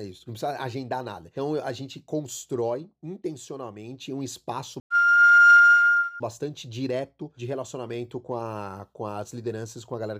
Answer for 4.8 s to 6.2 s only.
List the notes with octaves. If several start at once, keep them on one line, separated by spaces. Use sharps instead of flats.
F6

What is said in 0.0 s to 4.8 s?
isso. Não precisa agendar nada. Então a gente constrói intencionalmente um espaço